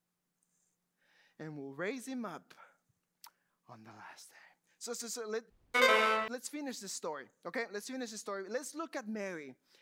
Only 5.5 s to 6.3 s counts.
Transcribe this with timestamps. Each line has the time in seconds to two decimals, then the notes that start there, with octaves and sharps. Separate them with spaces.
5.74 B3
5.81 C5
5.88 A3